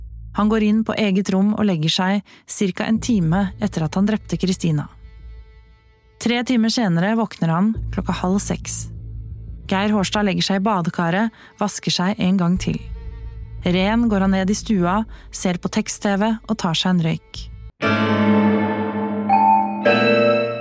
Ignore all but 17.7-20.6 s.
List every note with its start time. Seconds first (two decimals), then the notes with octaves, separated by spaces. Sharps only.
17.82 G#2 E3 G#3 A3 C#4 A4 D5
19.29 G5 A5
19.85 A#2 A3 B3 D5 E6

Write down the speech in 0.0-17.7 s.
Han går inn på eget rom og legger seg ca. en time etter at han drepte Kristina. Tre timer senere våkner han klokka halv seks. Geir Hårstad legger seg i badekaret, vasker seg en gang til. Ren går han ned i stua, ser på tekst-TV og tar seg en røyk.